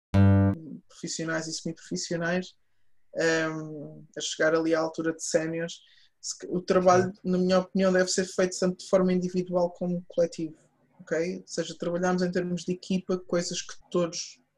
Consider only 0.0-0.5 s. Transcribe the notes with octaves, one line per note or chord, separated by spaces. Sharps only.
G2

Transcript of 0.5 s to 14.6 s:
profissionais e semi-profissionais, um, a chegar ali à altura de séniores, o trabalho, na minha opinião, deve ser feito tanto de forma individual como coletivo. Okay? Ou seja, trabalhamos em termos de equipa, coisas que todos